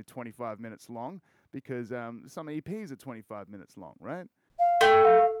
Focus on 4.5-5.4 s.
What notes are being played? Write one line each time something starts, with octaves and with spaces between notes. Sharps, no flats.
F5
A3 G5
F5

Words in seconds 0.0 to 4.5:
25 minutes long because um, some EPs are 25 minutes long, right?